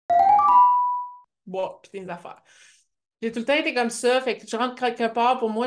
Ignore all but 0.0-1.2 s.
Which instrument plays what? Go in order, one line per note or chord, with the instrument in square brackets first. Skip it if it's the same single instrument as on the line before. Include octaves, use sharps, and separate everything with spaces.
[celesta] F5
G5
G#5
D6
B5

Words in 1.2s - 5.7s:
bois et des affaires. J'ai tout le temps été comme ça, fait que je rentre quelque part, pour moi,